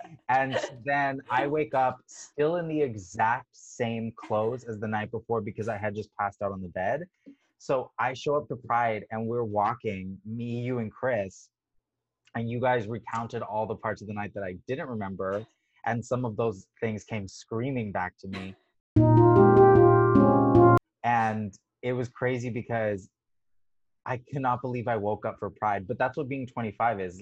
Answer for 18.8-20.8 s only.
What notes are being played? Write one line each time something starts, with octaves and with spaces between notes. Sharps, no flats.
A#2 D#4
F4
G#3 C4 G4
G4
A#2 F4
G#3 C4 C#4
A#2 F4